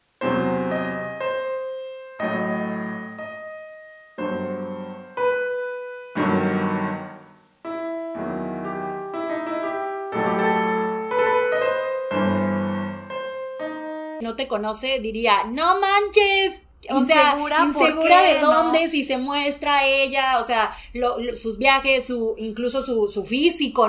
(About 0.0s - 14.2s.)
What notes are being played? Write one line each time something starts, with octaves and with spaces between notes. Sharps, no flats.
E2 C3 F#3 C5
D#5
C5
A1 A2 F#3 D#5
D#5
G1 G2 F#3 C5
B4
G1 G2 D#3 F#3
E4
E2 D#3 F#3
G4
E4
D#4
E4
G4
A1 A2 F#3 A4
G4
A4
B4
A4
B4
D#5
C5
G1 G2 E3 C5
C5
D#4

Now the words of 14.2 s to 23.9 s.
no te conoce diría, no manches. O sea, insegura de dónde, si se muestra ella, o sea, sus viajes, su, incluso su, su físico,